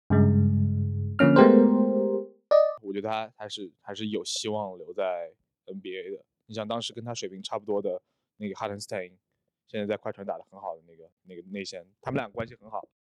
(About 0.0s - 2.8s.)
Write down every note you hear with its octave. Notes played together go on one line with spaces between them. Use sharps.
G2 C#3 G#3
D3 F3 A#3 C#4 F6
G#3 A3 B3 G4 A#4 C5
D5 D#5